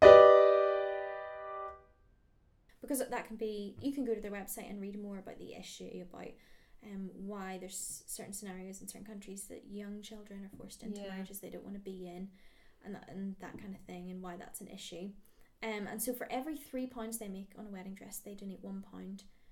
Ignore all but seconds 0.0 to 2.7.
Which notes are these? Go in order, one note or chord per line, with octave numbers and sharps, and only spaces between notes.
G4 B4 D5 D#5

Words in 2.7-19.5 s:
because that can be you can go to their website and read more about the issue about. Um, why there's certain scenarios in certain countries that young children are forced into Yeah. marriages they don't want to be in, and that, and that kind of thing, and why that's an issue. Um, and so for every three pounds they make on a wedding dress, they donate one pound